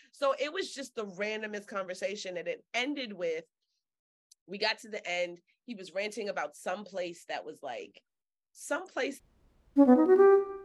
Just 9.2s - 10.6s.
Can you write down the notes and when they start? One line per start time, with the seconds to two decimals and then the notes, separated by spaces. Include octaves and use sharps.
9.76 C#4
9.87 B3
9.97 D#4
10.07 F#4
10.17 G4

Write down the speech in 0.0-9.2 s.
So it was just the randomest conversation, and it ended with we got to the end. He was ranting about some place that was like someplace